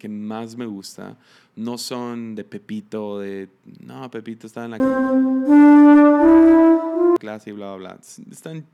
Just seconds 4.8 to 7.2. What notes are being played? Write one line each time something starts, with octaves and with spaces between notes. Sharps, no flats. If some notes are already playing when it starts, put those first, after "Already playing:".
Already playing: C4
D4
E4
F4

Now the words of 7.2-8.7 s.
clase y bla, bla, bla. Están